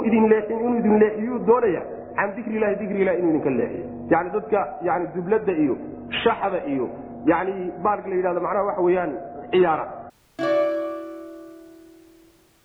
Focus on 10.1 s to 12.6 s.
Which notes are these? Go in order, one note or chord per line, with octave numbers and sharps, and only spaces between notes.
E4 F#4 D5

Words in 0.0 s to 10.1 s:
idin leexin inuu idin leexiyuu doonaya can dikri ilahi dikri ilahi inuu idinka leexiyo yani dadka yani dublada iyo shaxda iyo yani baalka la yidhahdo macnaha waxa weeyaan ciyaara